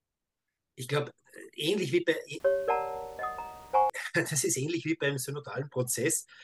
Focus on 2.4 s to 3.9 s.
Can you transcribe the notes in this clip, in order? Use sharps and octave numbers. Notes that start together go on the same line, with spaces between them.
G4 C#5
A#4 D5 F#5 A5 A#5
D#5 F#5 D#6
A#5
C5 F#5 G#5 A#5 C#6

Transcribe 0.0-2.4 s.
Ich glaube, ähnlich wie bei,